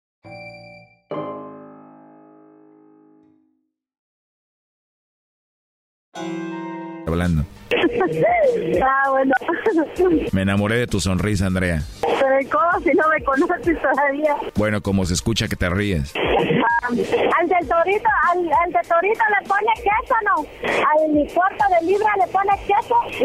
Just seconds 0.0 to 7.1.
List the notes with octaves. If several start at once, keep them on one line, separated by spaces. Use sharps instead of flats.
A#1 A2 D5 F#5 G5 D7
G#1 D5 C6
E3 F#3 C5 F#5
A#5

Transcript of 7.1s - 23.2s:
hablando. ah, bueno. Me enamoré de tu sonrisa, Andrea. Pero ¿cómo si no me conoces todavía? Bueno, como se escucha que te ríes. Al del torito, al, al de torito le pone queso, ¿no? Al cuarto de libra le pone queso.